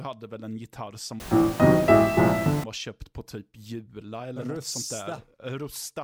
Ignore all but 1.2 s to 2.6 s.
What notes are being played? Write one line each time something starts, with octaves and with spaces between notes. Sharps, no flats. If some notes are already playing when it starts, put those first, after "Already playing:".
A#1 A2 E3
F#1 F2 C3 D#3 F#3 D#5
A1 A2 E3 G#3 E5
C2 A#2 F3 G#3
D3